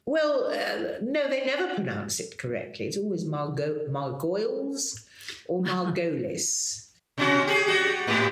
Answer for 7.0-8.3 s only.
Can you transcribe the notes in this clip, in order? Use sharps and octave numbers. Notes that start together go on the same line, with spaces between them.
B2 C#4 F#4
G4 G#4
G3 F#4 G4
G#2 A#3 G4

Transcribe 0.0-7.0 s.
Well, uh, no, they never pronounce it correctly. It's always Margo- Margoyles or Margolis.